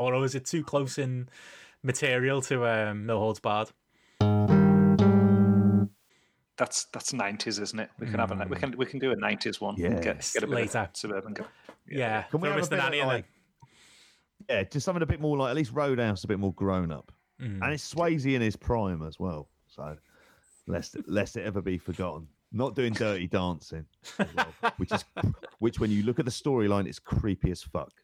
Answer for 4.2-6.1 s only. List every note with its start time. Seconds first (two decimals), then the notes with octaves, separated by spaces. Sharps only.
4.21 G#2
4.48 G2 D#3 G3
4.99 G#2 G3